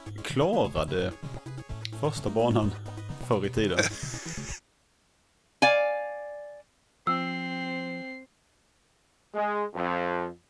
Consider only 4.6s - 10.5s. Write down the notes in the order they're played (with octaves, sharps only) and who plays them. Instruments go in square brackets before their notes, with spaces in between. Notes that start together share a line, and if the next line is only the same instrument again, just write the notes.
[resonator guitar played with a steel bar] D5 F5 G#5
[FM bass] F3 [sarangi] C4 [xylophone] E6 [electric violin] C7
[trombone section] G#3
F2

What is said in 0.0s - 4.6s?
klarade första banan förr i tiden.